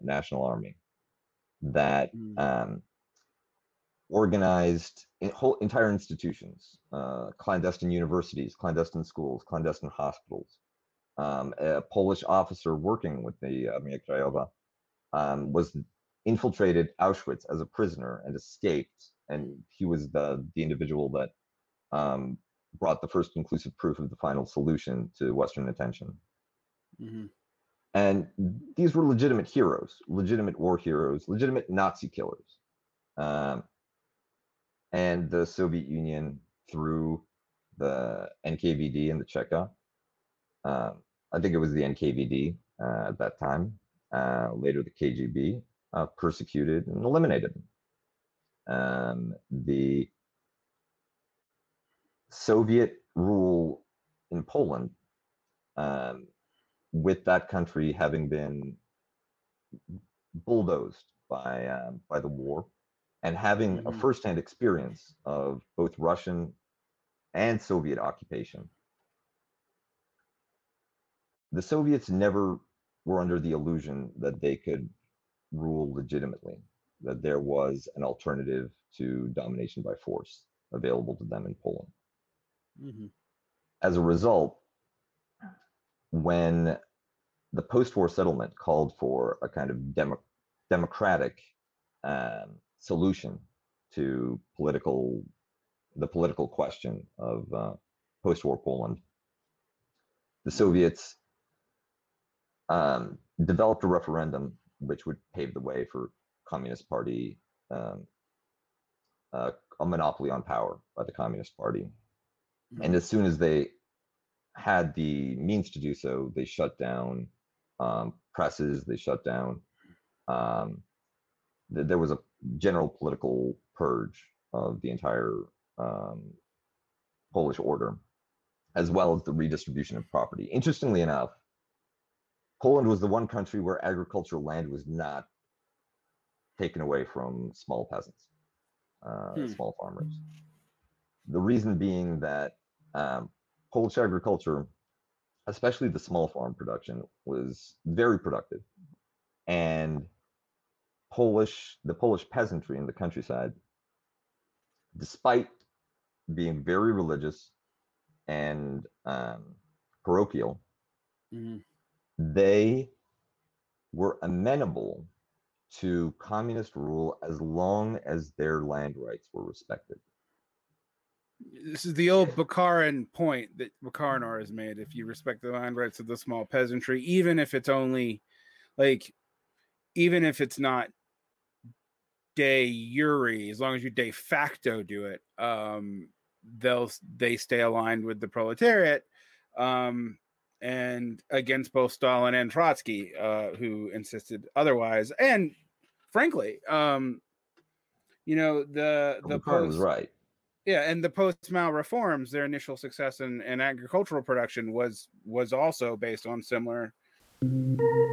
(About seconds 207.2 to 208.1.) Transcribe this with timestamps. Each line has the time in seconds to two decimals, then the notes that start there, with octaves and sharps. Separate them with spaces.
207.42 C3
207.79 A#4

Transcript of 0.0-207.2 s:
National Army, that Mm. um, organized in whole entire institutions, uh, clandestine universities, clandestine schools, clandestine hospitals. Um, a Polish officer working with the Armia Krajowa um, was infiltrated Auschwitz as a prisoner and escaped, and he was the the individual that um, brought the first conclusive proof of the final solution to Western attention. Mhm. And these were legitimate heroes, legitimate war heroes, legitimate Nazi killers. Um, and the Soviet Union, through the NKVD and the Cheka, um, I think it was the NKVD uh, at that time, uh, later the KGB, uh, persecuted and eliminated them. Um, the Soviet rule in Poland um, with that country having been bulldozed by um, by the war and having a Mhm. firsthand experience of both Russian and Soviet occupation. The Soviets never were under the illusion that they could rule legitimately, that there was an alternative to domination by force available to them in Poland Mhm. as a result, when the post-war settlement called for a kind of demo- democratic um, solution to political the political question of uh, post-war Poland, the Soviets um, developed a referendum which would pave the way for Communist Party um, uh, a monopoly on power by the Communist Party and as soon as they had the means to do so, they shut down um, presses. They shut down. Um, th- there was a general political purge of the entire um, Polish order, as well as the redistribution of property. Interestingly enough, Poland was the one country where agricultural land was not taken away from small peasants, uh, Hmm. small farmers. The reason being that um, Polish agriculture, especially the small farm production, was very productive, and Polish the Polish peasantry in the countryside, despite being very religious and um, parochial, Mhm. they were amenable to communist rule as long as their land rights were respected. This is the old Bukharin point that Bukharin has made. If you respect the land rights of the small peasantry, even if it's only like, even if it's not de jure, as long as you de facto do it, um, they'll they stay aligned with the proletariat, um, and against both Stalin and Trotsky, uh, who insisted otherwise. And frankly, um, you know the the Bukharin was right. Yeah, and the post Mao reforms, their initial success in, in agricultural production was was also based on similar,